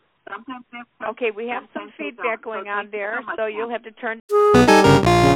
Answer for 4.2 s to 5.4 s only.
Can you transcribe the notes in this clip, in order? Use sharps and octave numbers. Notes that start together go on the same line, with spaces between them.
G#4
B1 B3
G3 D#4 A4 G#5
G1 C#3 A#4
A#1 F4
C#3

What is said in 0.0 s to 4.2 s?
Sometimes they have. Okay, we have some feedback going So on there, so so you'll have to turn